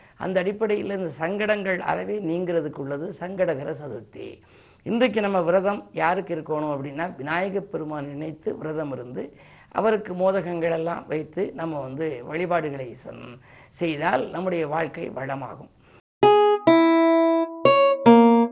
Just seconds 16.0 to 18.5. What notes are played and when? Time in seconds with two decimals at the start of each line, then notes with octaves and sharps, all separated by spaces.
16.23 G#4
16.67 E4
17.65 C#5
18.06 A#3